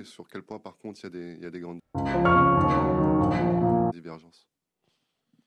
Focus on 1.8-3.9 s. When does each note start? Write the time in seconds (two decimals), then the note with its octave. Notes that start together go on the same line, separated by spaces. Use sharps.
1.94 C#2
2.14 F3
2.25 C#6 F6
2.35 C#3
2.57 D#2
2.77 F#3
2.98 D#3
3.20 A#1
3.39 F3
3.61 A#2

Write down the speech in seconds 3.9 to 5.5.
divergences?